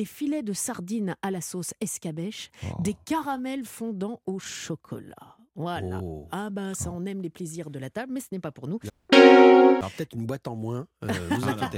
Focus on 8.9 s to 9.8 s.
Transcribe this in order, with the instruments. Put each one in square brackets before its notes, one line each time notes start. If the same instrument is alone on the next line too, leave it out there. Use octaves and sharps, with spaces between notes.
[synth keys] C4 C#4 A#4 [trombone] F#4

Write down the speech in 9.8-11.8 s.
aura peut-être une boîte en moins. euh, vous inquiétez